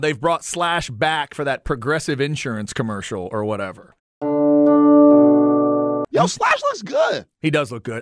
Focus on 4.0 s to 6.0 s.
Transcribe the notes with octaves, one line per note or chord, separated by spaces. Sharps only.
D3
D4
B2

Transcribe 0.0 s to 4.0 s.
They've brought Slash back for that progressive insurance commercial or whatever.